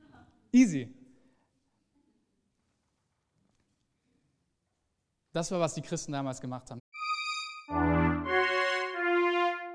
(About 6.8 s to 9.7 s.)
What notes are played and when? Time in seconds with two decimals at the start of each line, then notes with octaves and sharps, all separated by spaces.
6.92 D#6 D7
7.68 E2 D4
8.23 F#4 C#5 C6
8.93 F4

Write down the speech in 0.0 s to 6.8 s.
Easy. Das war, was die Christen damals gemacht haben.